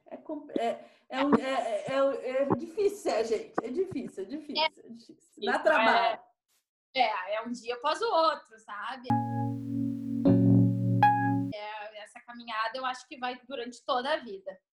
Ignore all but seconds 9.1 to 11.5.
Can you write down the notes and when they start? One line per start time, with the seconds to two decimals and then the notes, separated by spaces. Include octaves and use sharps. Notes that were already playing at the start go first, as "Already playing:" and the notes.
Already playing: A#2 A#3 C#4 G#5
10.25 A#2 F#3 C#4
11.03 G#5